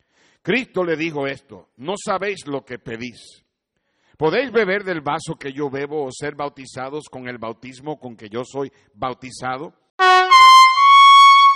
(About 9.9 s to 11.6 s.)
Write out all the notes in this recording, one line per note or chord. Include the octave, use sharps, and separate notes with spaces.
F#4
C6
C#6